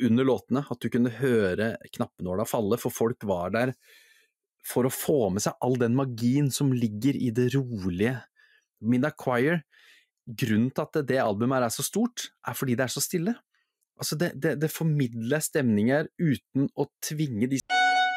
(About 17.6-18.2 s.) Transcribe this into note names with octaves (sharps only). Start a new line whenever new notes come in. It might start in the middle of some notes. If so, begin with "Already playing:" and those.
F#5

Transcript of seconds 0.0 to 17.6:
under låtene, at du kunne høre knappenåla falle, for folk var der for å få med seg all den magien som ligger i det rolige. Midnight Choir, grunnen til at det albumet er så stort, er fordi det er så stille. Altså det, det, det, formidler stemninger uten å tvinge de